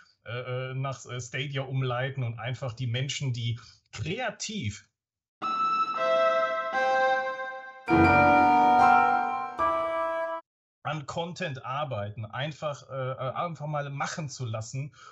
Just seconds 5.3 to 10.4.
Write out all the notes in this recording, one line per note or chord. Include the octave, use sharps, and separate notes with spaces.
E6
C5 E5
C5 G5
F#1 E3 B3 A#4 D7
D4 D7
G5 C6 E6
E4 D6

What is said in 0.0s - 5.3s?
äh, nach äh, Stadia umleiten und einfach die Menschen, die kreativ